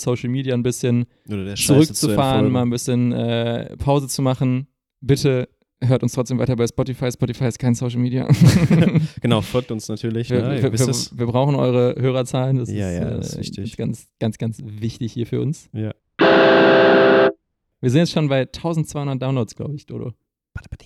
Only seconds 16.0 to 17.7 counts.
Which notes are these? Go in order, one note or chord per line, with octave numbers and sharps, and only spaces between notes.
E4 G4 G#4 C5 E5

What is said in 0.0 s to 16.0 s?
Social Media ein bisschen zurückzufahren, mal ein bisschen äh, Pause zu machen. Bitte hört uns trotzdem weiter bei Spotify. Spotify ist kein Social Media. Genau, folgt uns natürlich. Wir, ne? Wir, wir, wir brauchen eure Hörerzahlen. Das Ja, ist, ja, äh, das ist wichtig. Ganz, ganz, ganz wichtig hier für uns. Ja.